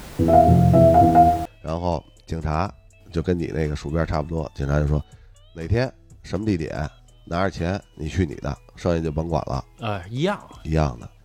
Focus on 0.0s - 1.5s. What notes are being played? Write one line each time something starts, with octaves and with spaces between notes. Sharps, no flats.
E2
E5
F5
F1
E2 E5
F5
E2
F5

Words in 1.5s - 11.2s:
然后警察就跟你那个鼠辫差不多，警察就说哪天什么地点拿着钱你去你的，剩下就甭管了，哎，一样，一样的。